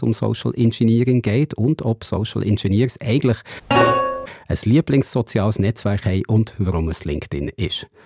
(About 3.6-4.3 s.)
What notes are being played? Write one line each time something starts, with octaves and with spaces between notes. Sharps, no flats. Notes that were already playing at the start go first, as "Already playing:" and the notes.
C#4
F#4
C#5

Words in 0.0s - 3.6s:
um Social Engineering geht und ob Social Engineers eigentlich